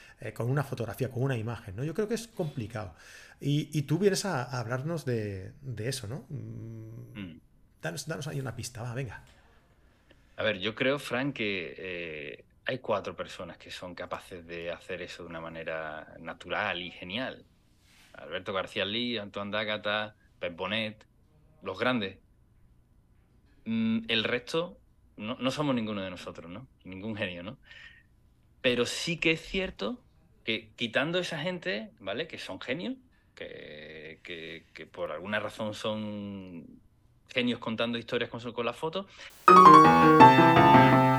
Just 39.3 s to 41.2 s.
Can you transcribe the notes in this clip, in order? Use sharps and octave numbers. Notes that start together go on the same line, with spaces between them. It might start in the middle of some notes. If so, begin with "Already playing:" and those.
F#3 D#6
C#6
D#3 C6
C#6
E2
D#3
C3 A5
E3
C#2
C3
C3